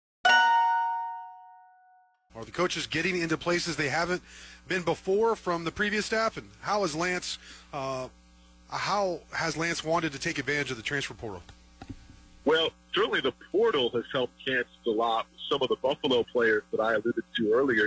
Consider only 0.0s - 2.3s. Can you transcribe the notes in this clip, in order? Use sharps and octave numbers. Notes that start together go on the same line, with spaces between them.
F#5 A#5